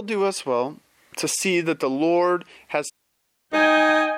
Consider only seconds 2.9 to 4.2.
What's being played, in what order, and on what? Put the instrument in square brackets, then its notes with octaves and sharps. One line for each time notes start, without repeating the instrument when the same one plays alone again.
[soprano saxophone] D#4 [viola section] D#5 G5 G#5